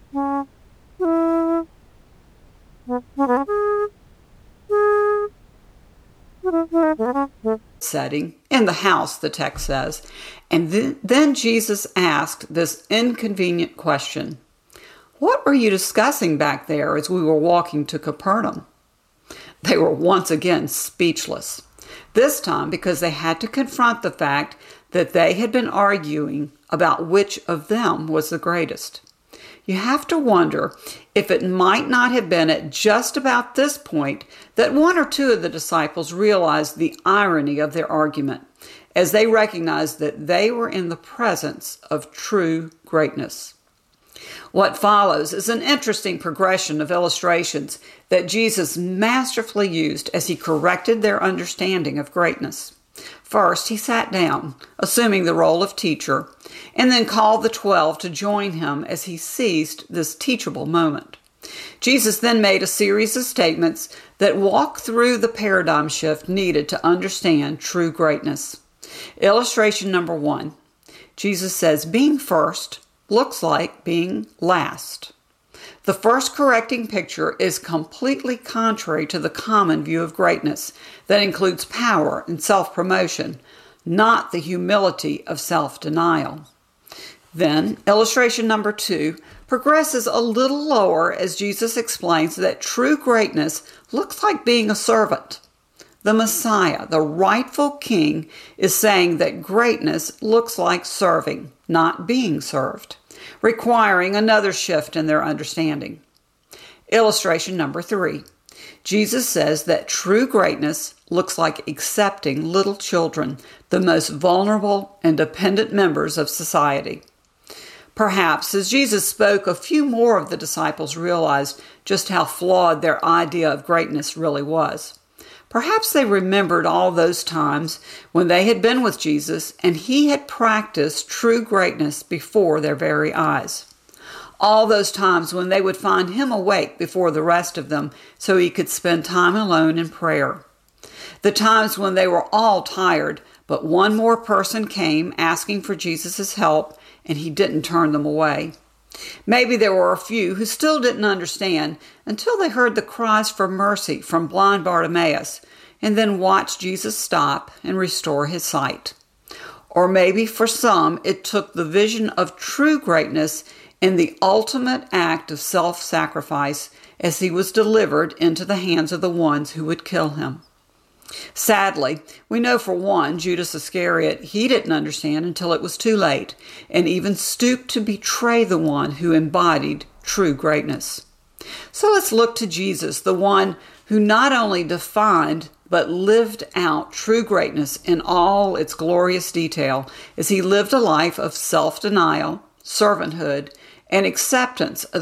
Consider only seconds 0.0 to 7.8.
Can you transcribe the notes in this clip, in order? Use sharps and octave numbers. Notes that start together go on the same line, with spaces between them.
C#4
F#4
E4
B3
C#4
B3
C#4
G#4
G#4
F#4
E4
E4
D#4
A3
B3
C#4
A3